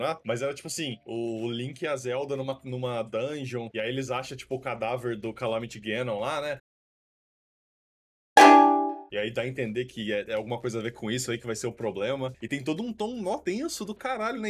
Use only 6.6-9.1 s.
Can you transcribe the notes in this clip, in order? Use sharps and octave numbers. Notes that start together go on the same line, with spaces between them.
D4 E4 G4 G#5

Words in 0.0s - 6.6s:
lá, mas era tipo assim, o Link e a Zelda numa, numa dungeon, e aí eles acham, tipo, o cadáver do Calamity Ganon lá, né?